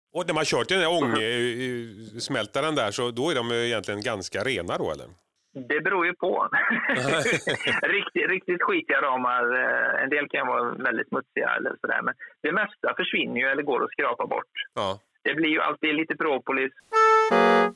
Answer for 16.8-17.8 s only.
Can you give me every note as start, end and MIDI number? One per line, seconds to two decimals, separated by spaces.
16.94 17.29 69
17.31 17.65 54
17.31 17.65 58
17.31 17.65 68
17.31 17.65 71